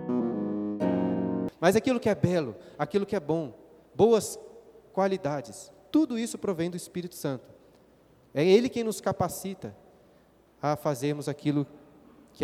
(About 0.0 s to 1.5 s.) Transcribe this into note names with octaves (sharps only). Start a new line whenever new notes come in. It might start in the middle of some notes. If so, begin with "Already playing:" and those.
Already playing: D#3 F#3 B3
B2
A#2
G#2
F#2 A#2 F3 A#3 D#4
F#2